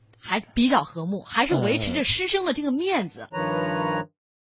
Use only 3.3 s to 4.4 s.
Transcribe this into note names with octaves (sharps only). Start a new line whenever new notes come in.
G2 D#3 F3 B4 C#5 A#5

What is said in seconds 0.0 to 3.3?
还比较和睦，还是维持着师生的这个面子。